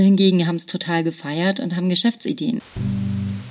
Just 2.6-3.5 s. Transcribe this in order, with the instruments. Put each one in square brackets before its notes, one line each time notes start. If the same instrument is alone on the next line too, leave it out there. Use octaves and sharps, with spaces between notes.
[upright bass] G2 B2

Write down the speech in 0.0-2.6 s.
hingegen haben es total gefeiert und haben Geschäftsideen